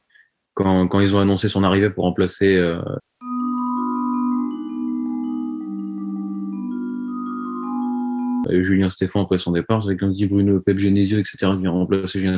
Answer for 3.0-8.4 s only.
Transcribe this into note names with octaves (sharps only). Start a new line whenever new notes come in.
B3 D#6
D4 D6
B5
D4 C6
F4 D6
B3
B3
G#3
D#4
B3
G#3
G#3
D#4
D4
G3
D4
G3 D6
G3
D4
B3
F4
F4
F4 D#6
F4 D6
F4 C6
B3 G#5
F4
F4
B3